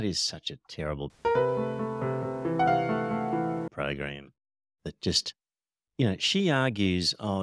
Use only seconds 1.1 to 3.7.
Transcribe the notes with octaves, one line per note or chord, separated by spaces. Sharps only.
A#4
C3 B4
A3
A3
C3
C3
E3
F#5
C3 F5
A3
A3
E3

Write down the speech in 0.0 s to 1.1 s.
is such a terrible